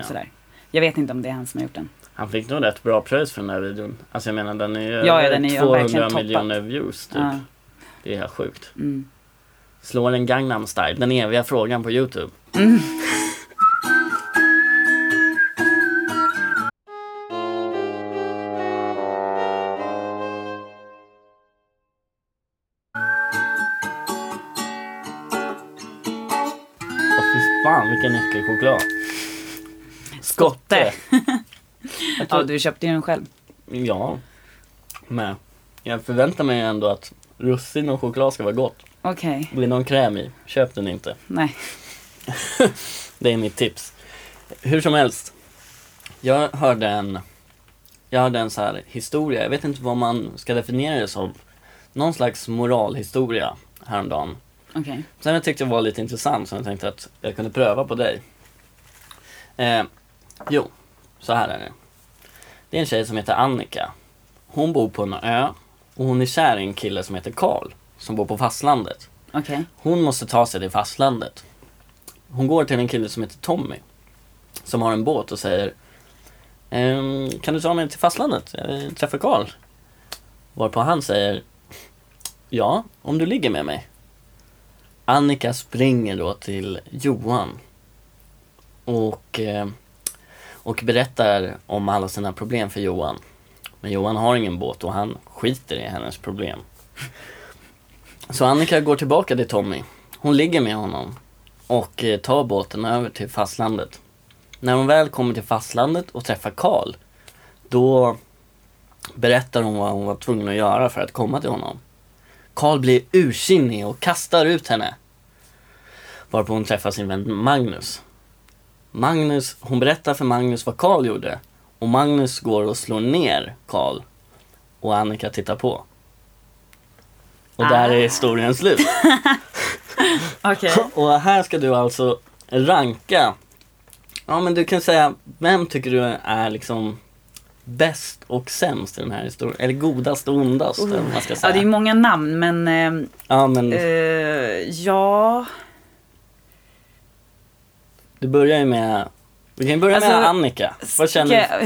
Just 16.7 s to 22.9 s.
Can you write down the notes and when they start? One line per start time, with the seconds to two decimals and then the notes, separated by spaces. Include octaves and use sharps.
16.89 G#4
17.30 A2 F4
17.72 G#2 G4
18.12 G4
18.54 F#4
18.95 G2
19.37 A#4
19.78 G#2 C5
20.19 C5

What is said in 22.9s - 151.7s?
fy fan vilken äckelchoklad Skotte! Jag Ja, tror, du köpte ju den själv. ja, men jag förväntar mig ändå att russin och choklad ska vara gott. Okej, Blir någon kräm i, köp den inte. nej. Det är mitt tips. Hur som helst. Jag hörde en, jag hörde en så här historia, jag vet inte vad man ska definiera det som. Någon slags moralhistoria häromdagen. Okej. Sen jag tyckte det var lite intressant så jag tänkte att jag kunde pröva på dig. Eh, jo, så här är det. Det är en tjej som heter Annika. Hon bor på en ö och hon är kär i en kille som heter Karl som bor på fastlandet. Okej. Hon måste ta sig till fastlandet. Hon går till en kille som heter Tommy. Som har en båt och säger Ehm, kan du ta mig till fastlandet? Jag träffar Karl. Varpå han säger Ja, om du ligger med mig. Annika springer då till Johan. Och, eh, och berättar om alla sina problem för Johan. Men Johan har ingen båt och han skiter i hennes problem. Så Annika går tillbaka till Tommy. Hon ligger med honom och eh, tar båten över till fastlandet. När hon väl kommer till fastlandet och träffar Karl, då berättar hon vad hon var tvungen att göra för att komma till honom. Karl blir ursinnig och kastar ut henne. Varpå hon träffar sin vän Magnus. Magnus, hon berättar för Magnus vad Karl gjorde. Och Magnus går och slår ner Karl. Och Annika tittar på. Och där är historien slut. Okej. Och här ska du alltså ranka. Ja men du kan säga, vem tycker du är liksom bäst och sämst i den här historien? Eller godast och ondast vad man ska Ja, säga. det är många namn men eh, Ja men eh, ja. du börjar ju med, vi kan börja med Alltså, Annika. Vad känner du?